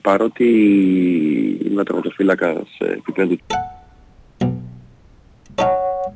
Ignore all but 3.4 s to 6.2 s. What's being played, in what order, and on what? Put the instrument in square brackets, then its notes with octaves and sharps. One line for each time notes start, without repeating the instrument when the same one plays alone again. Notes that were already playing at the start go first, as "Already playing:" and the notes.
[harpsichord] A4 F#5
B1
[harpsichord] C#4 D#4 A4 [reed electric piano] C#5 F#5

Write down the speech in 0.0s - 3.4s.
παρότι είμαι τερματοφύλακας ε, επίπεδου